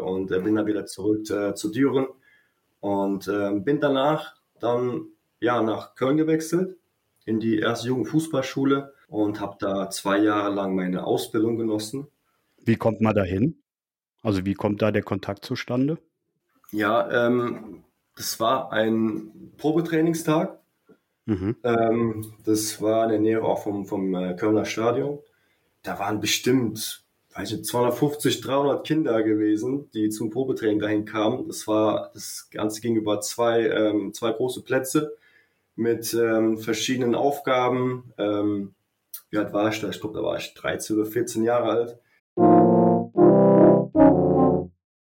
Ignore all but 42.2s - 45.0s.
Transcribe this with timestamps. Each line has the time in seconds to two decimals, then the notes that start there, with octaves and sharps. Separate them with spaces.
42.38 A2 F3 A#3 D#4 F4
43.17 C3 E3 G3 D#4 F4
43.57 D#4 F4
43.96 F2 D3 F#3 C#4 D#4
44.35 C4 D4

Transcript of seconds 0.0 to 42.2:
und äh, bin dann wieder zurück äh, zu Düren und ähm, bin danach dann ja nach Köln gewechselt in die erste Jugendfußballschule und habe da zwei Jahre lang meine Ausbildung genossen. Wie kommt man da hin? Also wie kommt da der Kontakt zustande? Ja, ähm, das war ein Probetrainingstag. Mhm. Ähm, das war in der Nähe auch vom, vom äh, Kölner Stadion. Da waren bestimmt weiß nicht, 250, 300 Kinder gewesen, die zum Probetraining dahin kamen. Das war, das Ganze ging über zwei, ähm, zwei große Plätze mit ähm, verschiedenen Aufgaben. Ähm, wie alt war ich da? Ich glaube, da war ich 13 oder 14 Jahre alt.